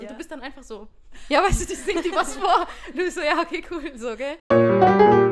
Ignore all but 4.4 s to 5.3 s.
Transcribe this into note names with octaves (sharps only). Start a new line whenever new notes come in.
A#2 C#5
G3
F#4
G3 G4
G#4
A#2
G4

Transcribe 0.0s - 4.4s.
Und Ja. du bist dann einfach so, ja, weißt du, die singt die was vor. Du bist so, ja, okay, cool, so, gell?